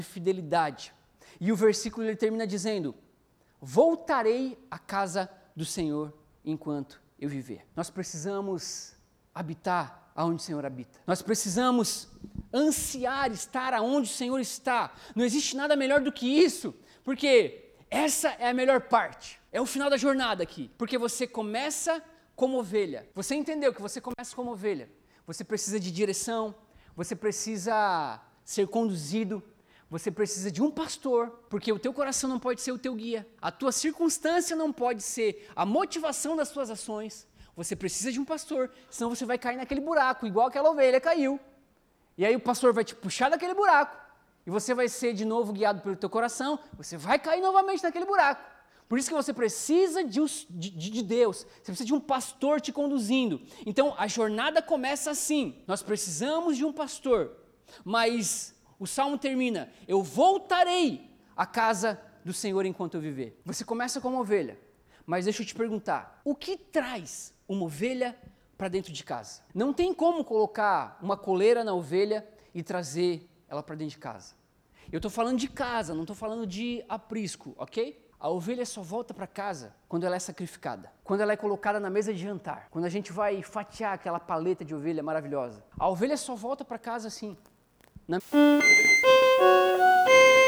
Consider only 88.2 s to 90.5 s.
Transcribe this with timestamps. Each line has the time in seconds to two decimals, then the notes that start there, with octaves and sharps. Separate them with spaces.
88.34 D4
88.63 C7
89.05 C5
89.40 F#4 C#5
89.78 F#5
90.08 C5 C7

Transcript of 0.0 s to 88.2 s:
fidelidade. E o versículo ele termina dizendo: Voltarei à casa do Senhor enquanto eu viver. Nós precisamos habitar aonde o Senhor habita. Nós precisamos ansiar estar aonde o Senhor está. Não existe nada melhor do que isso, porque essa é a melhor parte. É o final da jornada aqui, porque você começa como ovelha. Você entendeu que você começa como ovelha. Você precisa de direção, você precisa ser conduzido, você precisa de um pastor, porque o teu coração não pode ser o teu guia, a tua circunstância não pode ser a motivação das tuas ações. Você precisa de um pastor, senão você vai cair naquele buraco, igual aquela ovelha caiu. E aí o pastor vai te puxar daquele buraco, e você vai ser de novo guiado pelo teu coração, você vai cair novamente naquele buraco. Por isso que você precisa de, de, de, Deus, você precisa de um pastor te conduzindo. Então a jornada começa assim: nós precisamos de um pastor, mas o salmo termina: Eu voltarei à casa do Senhor enquanto eu viver. Você começa como ovelha, mas deixa eu te perguntar: o que traz uma ovelha para dentro de casa? Não tem como colocar uma coleira na ovelha e trazer ela para dentro de casa. Eu estou falando de casa, não estou falando de aprisco, ok? A ovelha só volta para casa quando ela é sacrificada, quando ela é colocada na mesa de jantar, quando a gente vai fatiar aquela paleta de ovelha maravilhosa. A ovelha só volta para casa assim, na